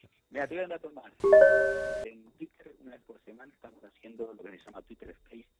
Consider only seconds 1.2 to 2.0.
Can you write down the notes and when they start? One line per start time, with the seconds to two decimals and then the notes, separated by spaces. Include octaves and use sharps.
1.24 G4
1.33 D#5
1.41 C#5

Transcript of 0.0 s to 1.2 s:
Mira, te voy a dar más.